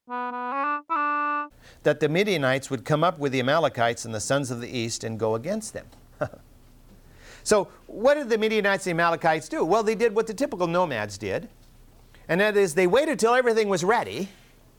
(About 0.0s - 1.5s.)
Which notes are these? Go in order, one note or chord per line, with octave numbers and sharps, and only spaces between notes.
B3
B3
C#4
D4
E4
D4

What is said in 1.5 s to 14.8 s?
that the Midianites would come up with the Amalekites and the sons of the east and go against them. so, what did the Midianites and Amalekites do? Well, they did what the typical nomads did, and that is they waited till everything was ready,